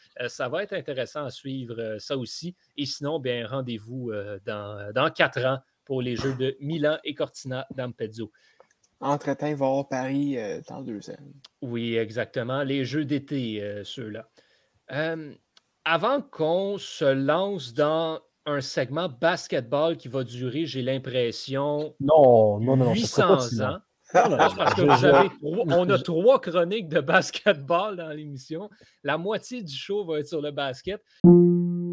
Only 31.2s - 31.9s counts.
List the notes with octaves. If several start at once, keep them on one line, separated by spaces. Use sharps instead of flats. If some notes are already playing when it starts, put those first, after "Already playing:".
F3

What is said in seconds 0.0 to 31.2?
euh, ça va être intéressant à suivre ça aussi. Et sinon, bien, rendez-vous dans, dans quatre ans pour les Jeux de Milan et Cortina d'Ampezzo. Entre-temps, il va y avoir Paris dans deux ans. Oui, exactement. Les Jeux d'été, ceux-là avant qu'on se lance dans un segment basketball qui va durer, j'ai l'impression, non, non, non, 800 ans. parce que vous avez, on a trois chroniques de basketball dans l'émission. La moitié du show va être sur le basket.